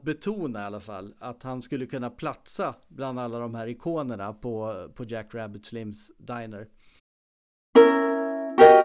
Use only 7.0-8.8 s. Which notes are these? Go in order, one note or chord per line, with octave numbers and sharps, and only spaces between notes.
C#4 E4 A#4
F#4 G4 A#4 D#5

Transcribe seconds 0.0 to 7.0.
betona i alla fall att han skulle kunna platsa bland alla de här ikonerna på, på Jack Rabbit Slims Diner.